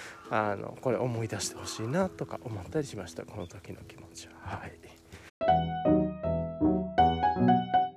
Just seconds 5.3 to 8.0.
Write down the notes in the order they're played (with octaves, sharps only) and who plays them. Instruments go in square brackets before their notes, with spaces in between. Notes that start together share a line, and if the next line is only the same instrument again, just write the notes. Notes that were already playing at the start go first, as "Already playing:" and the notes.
[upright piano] E5
E1 F#5
D#2 D#3 F#3 D#5
E1 E5
D#2 D#3 F#3
E2 F#5
G#5
B2 F#3
F#5
F#5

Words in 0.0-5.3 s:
あのこれ思い出してほしいなとか思ったりしましたこの時の気持ちは。はい。やっ